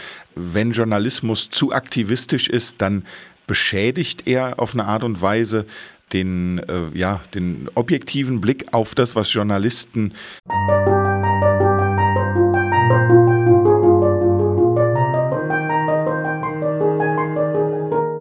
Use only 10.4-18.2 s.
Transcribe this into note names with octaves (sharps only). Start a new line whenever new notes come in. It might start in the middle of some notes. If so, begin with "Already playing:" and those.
G2 A#5
D5
G4
G5
A#5
D5
G4
G5
A#5
C5
F4
G5
A#2 A#5
C5
F4
G5
G#2 F4
G#4
G2 F4
D5
G2 F4
G#4
A#2 F4
D5
C3 A#5
D#5
D#3 C5
G5
A#5
D#5
C5
G5
D#3 C6
D5
G#4
G#5
C6
D5
G#4
G#5
A#4